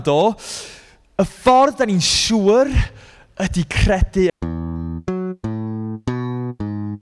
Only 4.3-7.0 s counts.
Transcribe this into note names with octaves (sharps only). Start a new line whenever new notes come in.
E2
F#3
A2
B2
G#2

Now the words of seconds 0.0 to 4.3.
do, y ffordd da ni'n siŵr ydy credu